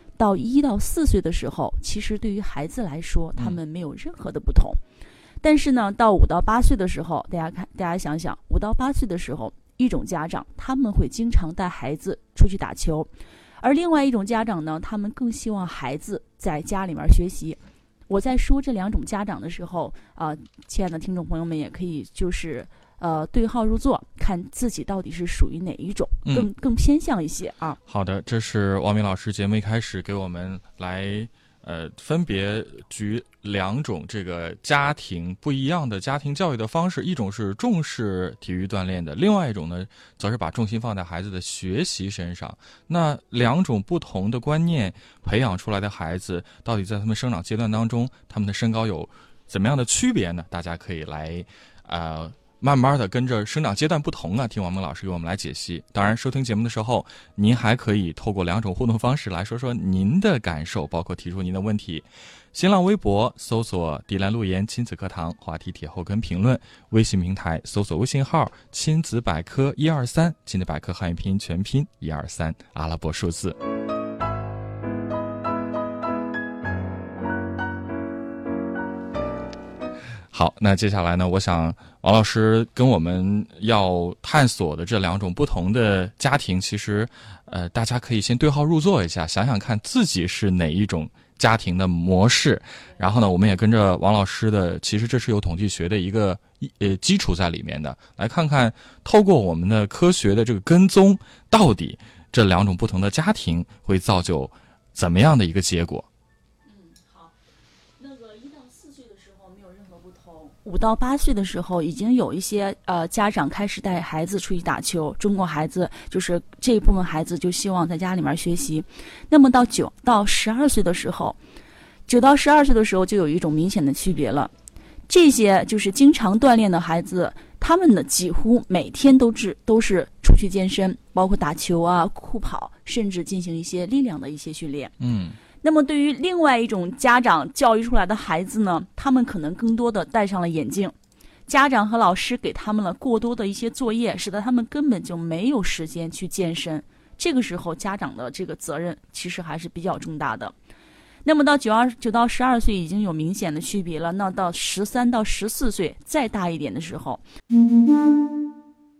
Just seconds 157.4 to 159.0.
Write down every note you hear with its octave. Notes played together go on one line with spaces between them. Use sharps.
A#3
A#3
D4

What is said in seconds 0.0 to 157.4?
到一到四岁的时候，其实对于孩子来说，他们没有任何的不同。但是呢，到五到八岁的时候，大家看，大家想想，五到八岁的时候，一种家长他们会经常带孩子出去打球，而另外一种家长呢，他们更希望孩子在家里面学习。我在说这两种家长的时候，啊，亲爱的听众朋友们也可以就是。呃，对号入座，看自己到底是属于哪一种，更更偏向一些啊。好的，这是王明老师节目一开始给我们来呃分别举两种这个家庭不一样的家庭教育的方式，一种是重视体育锻炼的，另外一种呢，则是把重心放在孩子的学习身上。那两种不同的观念培养出来的孩子，到底在他们生长阶段当中，他们的身高有怎么样的区别呢？大家可以来啊。慢慢的跟着生长阶段不同啊，听王蒙老师给我们来解析。当然，收听节目的时候，您还可以透过两种互动方式来说说您的感受，包括提出您的问题。新浪微博搜索“迪兰路言亲子课堂”话题帖后跟评论；微信平台搜索微信号“亲子百科一二三”，亲子百科汉语拼音全拼一二三阿拉伯数字。好，那接下来呢？我想王老师跟我们要探索的这两种不同的家庭，其实，呃，大家可以先对号入座一下，想想看自己是哪一种家庭的模式。然后呢，我们也跟着王老师的，其实这是有统计学的一个呃基础在里面的，来看看透过我们的科学的这个跟踪，到底这两种不同的家庭会造就怎么样的一个结果。五到八岁的时候，已经有一些呃家长开始带孩子出去打球。中国孩子就是这一部分孩子就希望在家里面学习。那么到九到十二岁的时候，九到十二岁的时候就有一种明显的区别了。这些就是经常锻炼的孩子，他们呢几乎每天都是都是出去健身，包括打球啊、酷跑，甚至进行一些力量的一些训练。嗯。那么，对于另外一种家长教育出来的孩子呢，他们可能更多的戴上了眼镜，家长和老师给他们了过多的一些作业，使得他们根本就没有时间去健身。这个时候，家长的这个责任其实还是比较重大的。那么到九二九到十二岁已经有明显的区别了，那到十三到十四岁再大一点的时候，